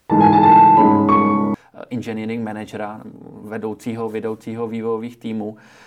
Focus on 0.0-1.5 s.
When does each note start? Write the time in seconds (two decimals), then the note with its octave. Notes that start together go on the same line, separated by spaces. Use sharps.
0.10 G#2 E3 G#3 A5
0.21 G#5
0.33 A5
0.43 A5
0.76 G#2 G#3 C#4 B5
1.09 C#6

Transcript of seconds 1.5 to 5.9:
eh, engineering managera, vedoucího, vedoucího vývojových týmů,